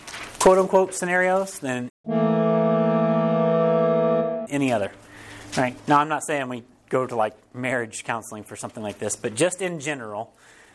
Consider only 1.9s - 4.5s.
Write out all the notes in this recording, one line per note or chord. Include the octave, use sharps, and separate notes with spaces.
E3 A3 A#3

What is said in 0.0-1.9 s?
quote unquote, scenarios than